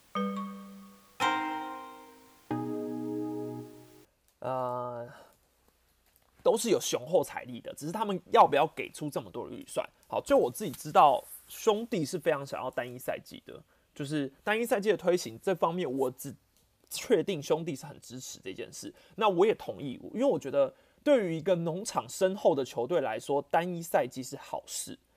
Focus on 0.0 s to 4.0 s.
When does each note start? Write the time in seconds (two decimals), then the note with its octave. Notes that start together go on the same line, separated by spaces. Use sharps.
0.15 G3 B4
0.37 C#6
1.20 C4 D#4 A#4 C5 F#5 G#5
2.51 B2 D#4 G#4